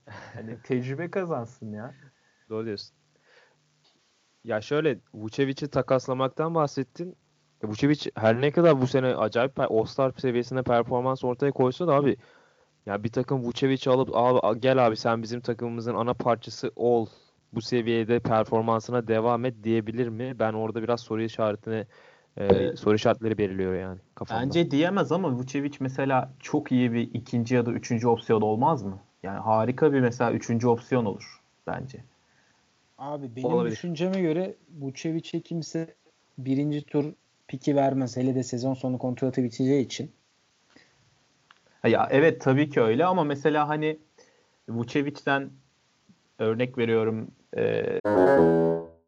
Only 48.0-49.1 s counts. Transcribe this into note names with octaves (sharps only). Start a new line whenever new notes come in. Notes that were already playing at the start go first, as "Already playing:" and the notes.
G#2
F#2
C#3
E2